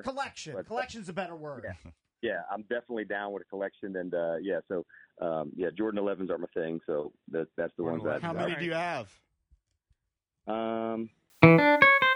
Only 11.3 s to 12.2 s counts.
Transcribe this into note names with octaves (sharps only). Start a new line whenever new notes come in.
E3
D4
C#5
C5